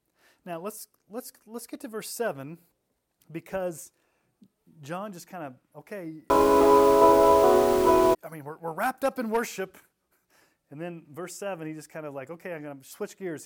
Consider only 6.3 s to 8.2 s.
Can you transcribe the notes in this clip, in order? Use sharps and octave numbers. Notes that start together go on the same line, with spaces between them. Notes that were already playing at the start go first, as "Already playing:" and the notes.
Already playing: G#3 C#4 E4 G#4 B4 E5
E4 G#4 E5
E4 B4 E5
B3 F#4 B4
E4 B4 E5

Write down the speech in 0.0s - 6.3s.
Now let's let's let's get to verse seven, because John just kind of okay.